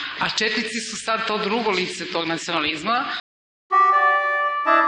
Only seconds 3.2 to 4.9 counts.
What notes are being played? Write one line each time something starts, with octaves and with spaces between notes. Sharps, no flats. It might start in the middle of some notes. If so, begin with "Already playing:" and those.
F#4 G4
D5
D4 E4 D#5 A5